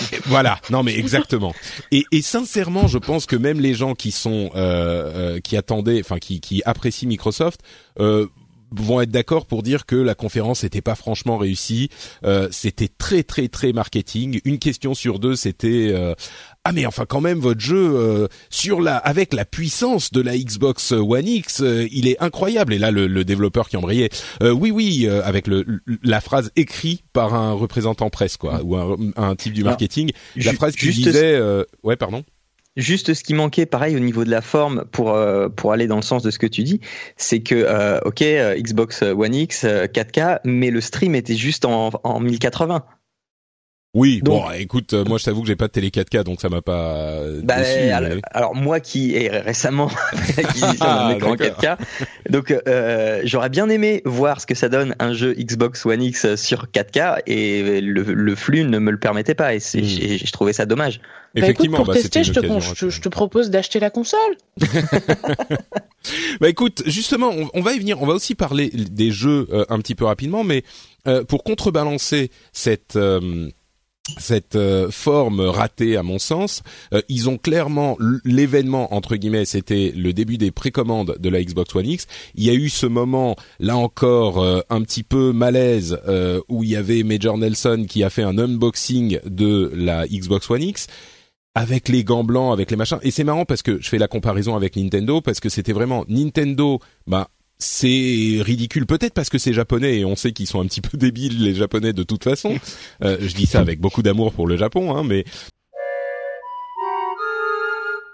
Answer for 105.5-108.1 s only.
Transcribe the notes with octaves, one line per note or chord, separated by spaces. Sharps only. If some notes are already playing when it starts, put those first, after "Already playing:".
B4 C#5 D5 F5
B5
F#4 G4 A#5 B5
G#4 A4 D#6 F6